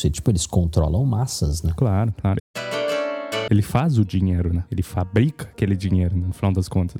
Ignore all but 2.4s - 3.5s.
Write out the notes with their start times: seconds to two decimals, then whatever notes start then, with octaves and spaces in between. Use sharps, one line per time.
2.55 B2 G3 E4 B4
2.71 A3 A#3 D4 F#5 G5
2.88 C#4 A4 C5 D5
3.32 A2 G3 A3 D5 F#5 B5